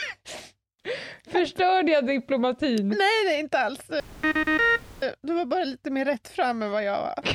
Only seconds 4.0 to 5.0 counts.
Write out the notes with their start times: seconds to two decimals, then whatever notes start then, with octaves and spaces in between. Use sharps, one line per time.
4.24 D#4
4.35 D#4
4.47 D#4
4.59 A#4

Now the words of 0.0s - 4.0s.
Förstörde jag diplomatin? nej, nej, inte alls.